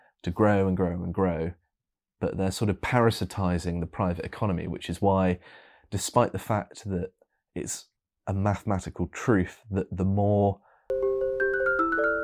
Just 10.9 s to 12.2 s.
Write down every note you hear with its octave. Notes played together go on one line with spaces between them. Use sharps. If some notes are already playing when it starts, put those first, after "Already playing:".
Already playing: G4 C5
G4
C5
G4 G6
F#6
C5
F6
E4 E6
F#6
A4 D5
F6